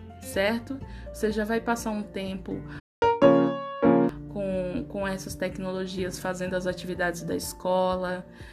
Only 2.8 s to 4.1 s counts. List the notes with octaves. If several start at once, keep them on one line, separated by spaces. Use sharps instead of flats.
A#4
C#3 F3 A#3 C#4 C#5
C#3 F3 A#3 C#4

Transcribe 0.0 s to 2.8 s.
certo? Você já vai passar um tempo